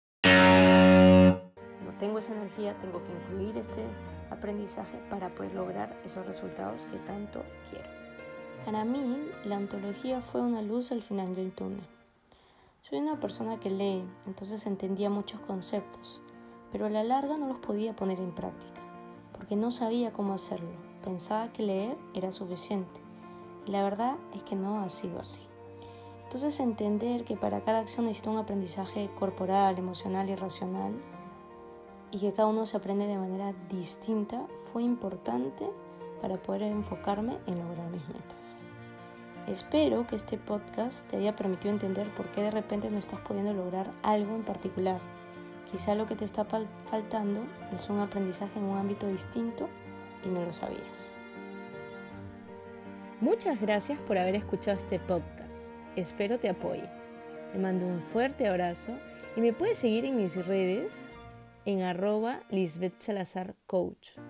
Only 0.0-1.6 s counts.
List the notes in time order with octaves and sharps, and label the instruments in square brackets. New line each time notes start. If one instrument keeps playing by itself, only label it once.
[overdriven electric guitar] F#2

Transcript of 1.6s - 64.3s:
No tengo esa energía, tengo que incluir este aprendizaje para poder lograr esos resultados que tanto quiero. Para mí, la antología fue una luz al final del túnel. Soy una persona que lee, entonces entendía muchos conceptos, pero a la larga no los podía poner en práctica porque no sabía cómo hacerlo. Pensaba que leer era suficiente y la verdad es que no ha sido así. Entonces entender que para cada acción necesito un aprendizaje corporal, emocional y racional y que cada uno se aprende de manera distinta fue importante para poder enfocarme en lograr mis metas. Espero que este podcast te haya permitido entender por qué de repente no estás pudiendo lograr algo en particular Quizá lo que te está faltando es un aprendizaje en un ámbito distinto y no lo sabías. Muchas gracias por haber escuchado este podcast. Espero te apoye. Te mando un fuerte abrazo y me puedes seguir en mis redes en arroba Lisbeth Salazar Coach.